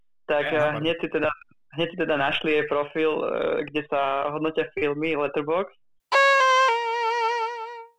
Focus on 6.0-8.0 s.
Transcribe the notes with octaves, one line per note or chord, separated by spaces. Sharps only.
C#5
C5
A#4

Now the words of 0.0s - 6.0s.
tak ja, hneď, si teda, hneď si teda našli jej profil, e, kde sa hodnotia filmy Letterbox